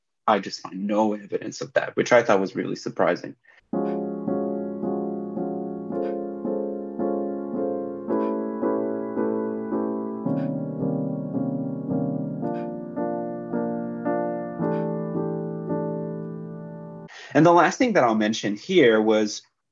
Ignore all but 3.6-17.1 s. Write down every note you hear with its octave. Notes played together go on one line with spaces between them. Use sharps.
F3 G#3 C#4 F#4
F3 G#3 C#4 F#4
F3 G#3 C#4 F#4
F3 G#3 C#4 F#4
G#3 C#4 F4 A4 C5
G#3 C#4 F4 A4 C5
G#3 C#4 F4 A4 C5
G#3 C#4 F4 A4 C5
A3 C#4 E4 G4 B4
A3 C#4 E4 G4 B4
A3 C#4 E4 G4 B4
A3 C#4 E4 G4 B4
C3 D#3 G3 A#3 C#4
C3 D#3 G3 A#3 C#4
C3 D#3 G3 A#3 C#4
C3 D#3 G3 A#3 C#4
F3 A#3 D4
F3 A#3 D4
F3 A#3 D4
F3 A#3 D4
E3 A3 D4 G4
E3 A3 D4 G4
E3 A3 D4 G4